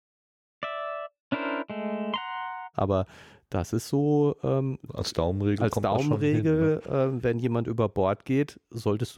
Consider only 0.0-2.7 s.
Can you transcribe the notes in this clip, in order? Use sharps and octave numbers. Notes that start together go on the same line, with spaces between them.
D5 E5
C#4 D4 E4 A#4 C5
G#3 A3
F#5 A#5 C6